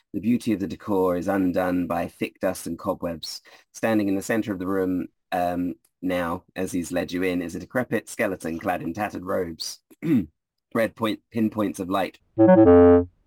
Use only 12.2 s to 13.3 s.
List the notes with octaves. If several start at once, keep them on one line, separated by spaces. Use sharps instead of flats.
A2
F#3
A2
F2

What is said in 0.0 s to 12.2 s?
The beauty of the decor is undone by thick dust and cobwebs. Standing in the center of the room um, now, as he's led you in, is a decrepit skeleton clad in tattered robes. Red point pinpoints of light